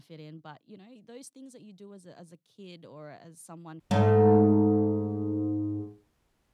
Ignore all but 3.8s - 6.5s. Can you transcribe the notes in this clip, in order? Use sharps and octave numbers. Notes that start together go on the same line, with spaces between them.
G#2 A3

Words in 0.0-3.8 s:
fit in. But you know, those things that you do as a, as a kid or as someone